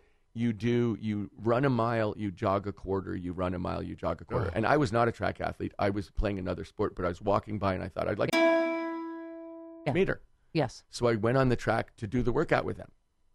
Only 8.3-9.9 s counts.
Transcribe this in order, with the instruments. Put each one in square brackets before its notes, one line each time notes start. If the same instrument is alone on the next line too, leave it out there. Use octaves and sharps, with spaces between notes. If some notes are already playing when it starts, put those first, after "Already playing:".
[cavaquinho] E4